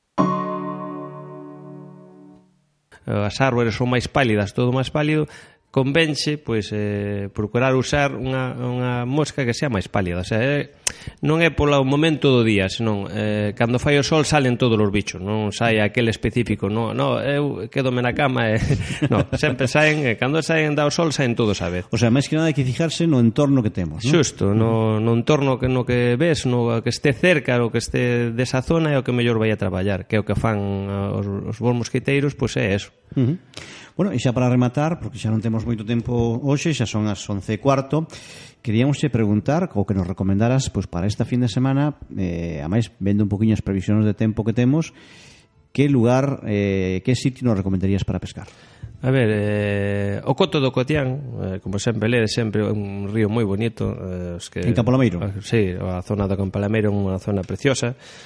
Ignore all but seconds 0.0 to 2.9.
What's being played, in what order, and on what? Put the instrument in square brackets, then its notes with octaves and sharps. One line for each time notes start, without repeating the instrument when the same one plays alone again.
[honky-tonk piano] D3 F#3 D#5 C6 C#6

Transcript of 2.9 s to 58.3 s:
eh, as árbores son máis pálidas, todo máis pálido, convenxe pois eh, procurar usar unha, unha mosca que sea máis pálida, o sea, é eh, non é polo momento do día, senón eh, cando fai o sol salen todos os bichos, non sai aquel específico, non, no, eu quedome na cama, e, no, sempre saen, e cando saen da o sol saen todos a vez. O sea, máis que nada hai que fijarse no entorno que temos, non? Xusto, no, no entorno que no que ves, no que este cerca, o que este desa zona é o que mellor vai a traballar, que é o que fan eh, os, os bons mosquiteiros, pois é eso. Uh -huh. Bueno, e xa para rematar, porque xa non temos moito tempo hoxe, xa son as 11 e cuarto, Queríamos che preguntar o que nos recomendaras pois, para esta fin de semana, eh, a máis vendo un poquinho as previsións de tempo que temos, que lugar, eh, que sitio nos recomendarías para pescar? A ver, eh, o Coto do Cotián, eh, como sempre ler, sempre un río moi bonito. Eh, os que, en Campalameiro? Eh, ah, sí, a zona do Campalameiro é unha zona preciosa,